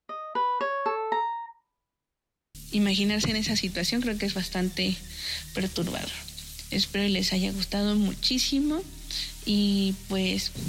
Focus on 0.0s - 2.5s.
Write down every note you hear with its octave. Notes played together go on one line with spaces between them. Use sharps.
D#5
B4
C#5
A4
A#5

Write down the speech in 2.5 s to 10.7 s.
imaginarse en esa situación creo que es bastante perturbador. Espero les haya gustado muchísimo y pues